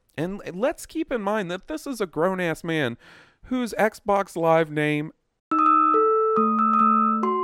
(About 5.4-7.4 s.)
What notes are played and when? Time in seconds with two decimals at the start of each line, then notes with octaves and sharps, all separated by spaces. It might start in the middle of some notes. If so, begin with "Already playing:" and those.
5.51 D#4 E6
5.59 D#6
5.66 E6
5.94 A4
6.36 A3 D#6
6.59 E6
6.73 D#6
6.79 A3 E6
7.23 F#4 C6